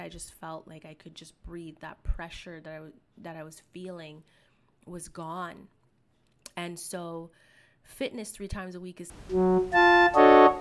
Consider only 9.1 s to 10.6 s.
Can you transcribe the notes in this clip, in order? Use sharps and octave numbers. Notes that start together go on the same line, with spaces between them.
F#3
F4 A5
D4 F#4 A4 C#5 D#5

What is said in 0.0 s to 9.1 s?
I just felt like I could just breathe. That pressure that I, that I was feeling was gone. And so, fitness three times a week is